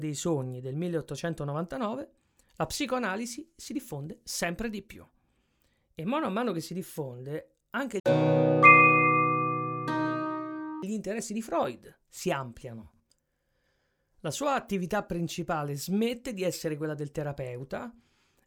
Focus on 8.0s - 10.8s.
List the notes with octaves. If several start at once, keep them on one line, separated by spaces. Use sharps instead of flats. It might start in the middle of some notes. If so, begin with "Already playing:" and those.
B2 D#3 C#5
D6 C7 D#7
D#4